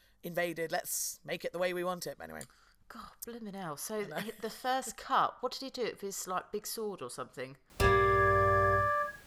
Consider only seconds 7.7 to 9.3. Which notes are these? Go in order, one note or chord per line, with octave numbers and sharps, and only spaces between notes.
A#1 G2 G3 A#3 D5 G#6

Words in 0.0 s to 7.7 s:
invaded. Let's make it the way we want it. But anyway, God, blimmin' hell. So the first cut, what did he do? It with his like big sword or something?